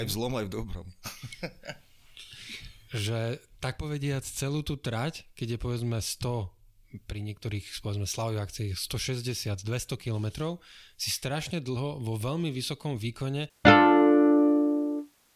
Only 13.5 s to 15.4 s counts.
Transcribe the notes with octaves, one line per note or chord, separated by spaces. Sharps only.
D4 F4 A4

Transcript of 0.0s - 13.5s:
aj v zlom, aj v dobrom. že tak povediať celú tú trať, keď je povedzme 100 pri niektorých povedzme slavých akciách 160, 200 km, si strašne dlho vo veľmi vysokom výkone